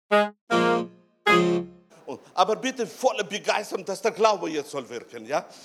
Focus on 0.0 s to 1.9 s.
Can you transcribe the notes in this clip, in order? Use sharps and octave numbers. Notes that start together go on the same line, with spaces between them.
G#3
A#2 F3 G#3 A#3
C#2 C#3 F3 G#4